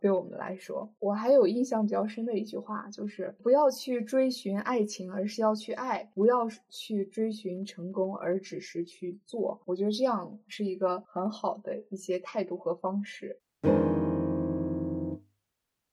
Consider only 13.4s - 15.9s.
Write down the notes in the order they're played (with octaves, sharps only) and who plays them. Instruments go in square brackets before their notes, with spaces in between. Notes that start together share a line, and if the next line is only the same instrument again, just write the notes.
[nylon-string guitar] F2 D#3 E3 G#3 D4 C5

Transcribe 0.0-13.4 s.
对我们来说，我还有印象比较深的一句话，就是不要去追寻爱情，而是要去爱；不要去追寻成功，而只是去做。我觉得这样是一个很好的一些态度和方式。